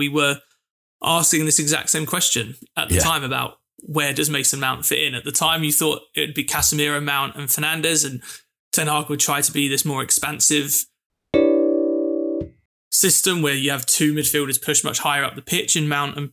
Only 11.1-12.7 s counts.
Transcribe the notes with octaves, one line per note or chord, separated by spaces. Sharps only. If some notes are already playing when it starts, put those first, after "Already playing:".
D4 E4 G4 B4 C#5 D5